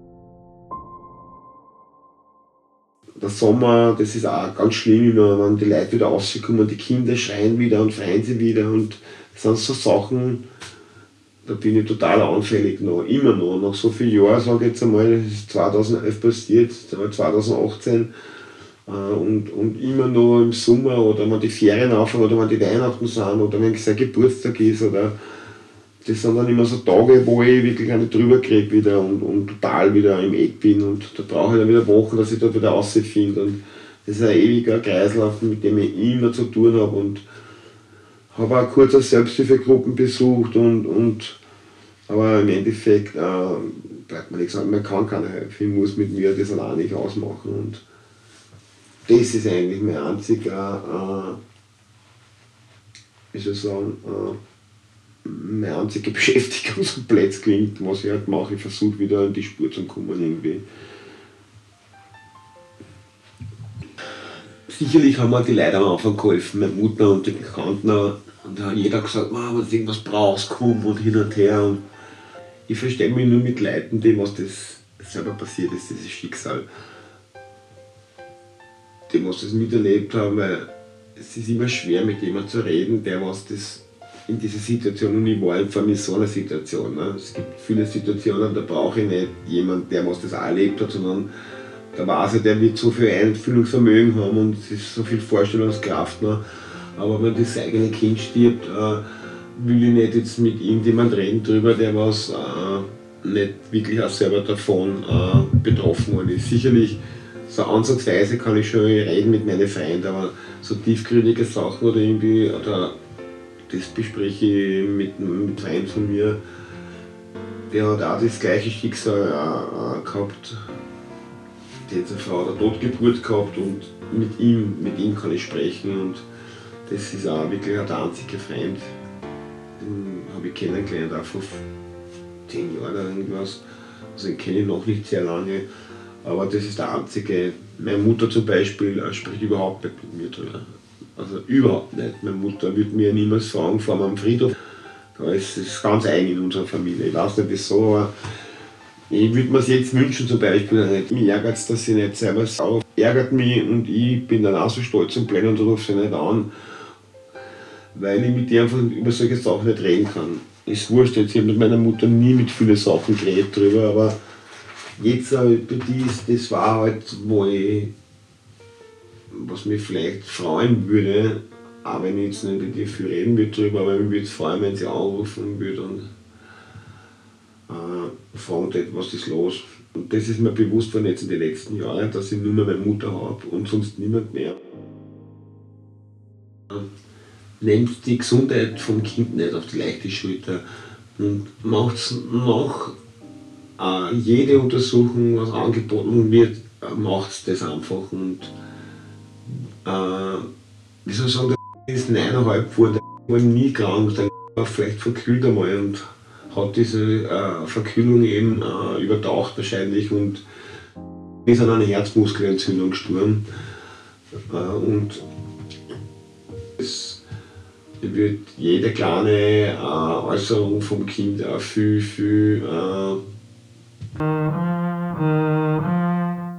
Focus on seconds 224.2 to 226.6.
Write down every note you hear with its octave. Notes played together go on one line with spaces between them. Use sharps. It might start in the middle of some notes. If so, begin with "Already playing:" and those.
Already playing: D#3
F3
D#3
F3